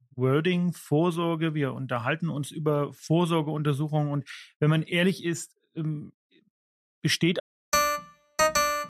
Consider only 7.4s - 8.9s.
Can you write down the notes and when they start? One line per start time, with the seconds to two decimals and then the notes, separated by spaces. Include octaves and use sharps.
7.73 D4
8.39 D#4
8.55 D4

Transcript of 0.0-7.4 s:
Wording Vorsorge. Wir unterhalten uns über Vorsorgeuntersuchungen und wenn man ehrlich ist, ähm, besteht